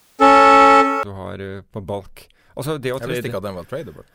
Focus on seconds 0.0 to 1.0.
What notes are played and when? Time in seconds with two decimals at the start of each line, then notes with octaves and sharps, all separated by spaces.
0.21 C#4 A4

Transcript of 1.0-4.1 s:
du har eh, på balk. Altså jeg visste ikke at den var tradable.